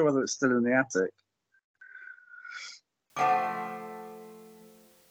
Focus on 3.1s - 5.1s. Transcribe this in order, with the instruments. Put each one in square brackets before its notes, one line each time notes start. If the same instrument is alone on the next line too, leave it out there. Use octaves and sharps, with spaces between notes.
[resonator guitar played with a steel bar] F3 A3 C5 [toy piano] F#5 D6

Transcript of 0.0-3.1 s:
whether it's still in the attic. I